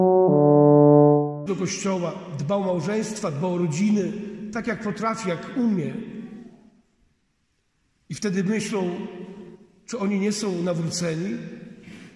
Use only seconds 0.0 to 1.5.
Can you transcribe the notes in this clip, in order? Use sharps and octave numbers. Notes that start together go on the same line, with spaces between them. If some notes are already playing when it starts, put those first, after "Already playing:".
Already playing: F#3
D3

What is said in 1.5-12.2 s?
do kościoła, dba o małżeństwa, dba o rodziny, tak jak potrafi, jak umie. I wtedy myślą, czy oni nie są nawróceni?